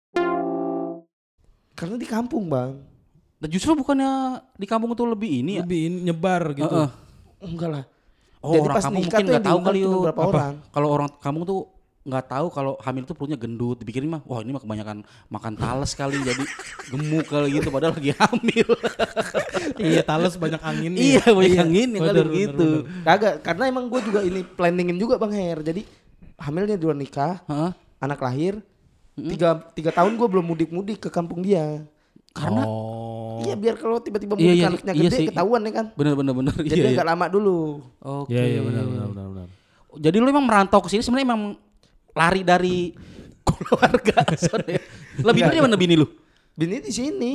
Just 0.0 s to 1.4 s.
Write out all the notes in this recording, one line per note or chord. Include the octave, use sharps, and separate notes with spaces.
F3 C#4 E4 F4 G4